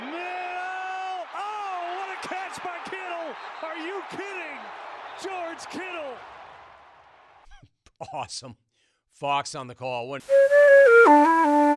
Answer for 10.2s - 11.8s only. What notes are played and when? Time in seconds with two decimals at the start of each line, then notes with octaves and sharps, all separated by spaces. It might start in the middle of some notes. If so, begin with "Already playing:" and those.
10.29 C#5
10.49 D5
10.68 C#5
10.86 A#4
11.06 D4
11.25 E4
11.44 D4